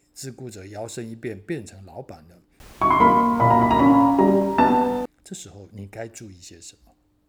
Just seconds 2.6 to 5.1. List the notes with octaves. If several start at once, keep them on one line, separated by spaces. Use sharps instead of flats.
C#6
C6
A#3 B5
A#2 B5
A#5
B5
A#5
C#4 B5
G3 A#5
B3 A5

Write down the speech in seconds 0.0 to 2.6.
自顾者摇身一变变成老板了，